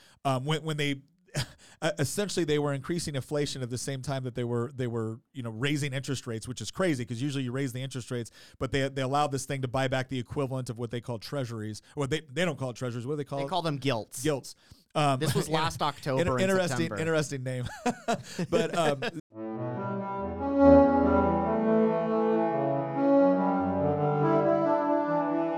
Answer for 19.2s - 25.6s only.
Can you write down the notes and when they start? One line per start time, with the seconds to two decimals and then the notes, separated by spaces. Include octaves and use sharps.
19.33 A2
19.54 B2
19.76 G3
19.97 G3
20.18 E2
20.39 C#4
20.61 E2
20.82 E2
21.03 G3
21.24 E3
21.45 A3
21.67 E3
21.88 A3
22.10 E3
22.31 E3
22.52 C#3
22.73 E3
22.95 C#4
23.16 F#2
23.37 G3
23.58 F#2
23.79 D3
24.00 G3
24.22 E4
24.44 E4
24.65 D4
24.87 D4
25.08 E3
25.29 E3